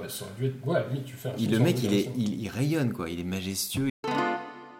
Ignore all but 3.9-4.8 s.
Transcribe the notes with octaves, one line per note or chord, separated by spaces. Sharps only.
G#3 B3 D4 F4 A4